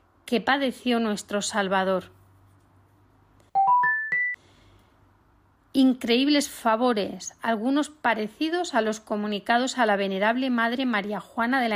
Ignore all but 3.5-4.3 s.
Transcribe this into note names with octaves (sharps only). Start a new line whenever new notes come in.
G5
B5
A6
B6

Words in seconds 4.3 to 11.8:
Increíbles favores, algunos parecidos a los comunicados a la venerable Madre María Juana de la